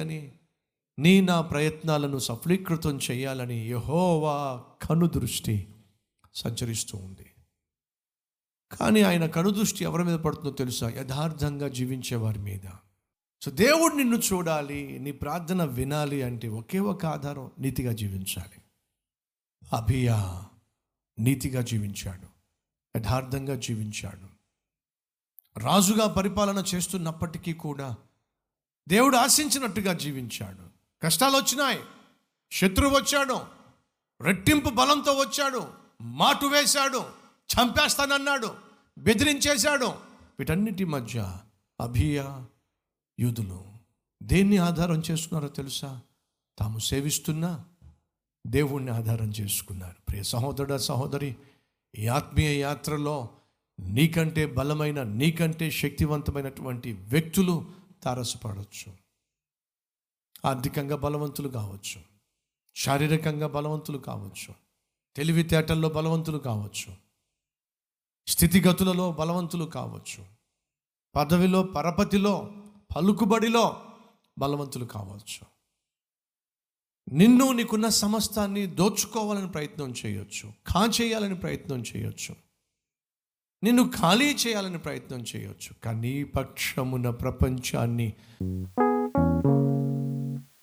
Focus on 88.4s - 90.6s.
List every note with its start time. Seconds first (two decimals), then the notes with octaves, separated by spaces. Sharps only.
88.41 F#2
88.78 B3 G#4
89.15 E2 C#4
89.45 C#3 A#3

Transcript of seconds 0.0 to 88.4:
అని నీ నా ప్రయత్నాలను సఫలీకృతం చేయాలని యహోవా కనుదృష్టి సంచరిస్తూ ఉంది. కానీ ఆయన కనుదృష్టి ఎవరి మీద పడుతుందో తెలుసా? యథార్థంగా జీవించే వారి మీద. సో దేవుడు నిన్ను చూడాలి నీ ప్రార్థన వినాలి అంటే ఒకే ఒక ఆధారం నీతిగా జీవించాలి. అభియా నీతిగా జీవించాడు యథార్థంగా జీవించాడు. రాజుగా పరిపాలన చేస్తున్నప్పటికీ కూడా దేవుడు ఆశించినట్టుగా జీవించాడు. కష్టాలు వచ్చినాయి. శత్రువు వచ్చాడు. రెట్టింపు బలంతో వచ్చాడు. మాటు వేశాడు. చంపేస్తానన్నాడు. బెదిరించేశాడు. వీటన్నిటి మధ్య అభియ యూదులు దేన్ని ఆధారం చేసుకున్నారో తెలుసా? తాము సేవిస్తున్న దేవుణ్ణి ఆధారం చేసుకున్నారు. ప్రియ సహోదరుడ సహోదరి ఈ ఆత్మీయ యాత్రలో నీకంటే బలమైన నీకంటే శక్తివంతమైనటువంటి వ్యక్తులు తారసపడవచ్చు ఆర్థికంగా బలవంతులు కావచ్చు. శారీరకంగా బలవంతులు కావచ్చు. తెలివితేటల్లో బలవంతులు కావచ్చు. స్థితిగతులలో బలవంతులు కావచ్చు. పదవిలో పరపతిలో పలుకుబడిలో బలవంతులు కావచ్చు. నిన్ను నీకున్న సమస్తాన్ని దోచుకోవాలని ప్రయత్నం చేయొచ్చు. కాచేయాలని ప్రయత్నం చేయొచ్చు. నిన్ను ఖాళీ చేయాలని ప్రయత్నం చేయొచ్చు. కానీ పక్షమున ప్రపంచాన్ని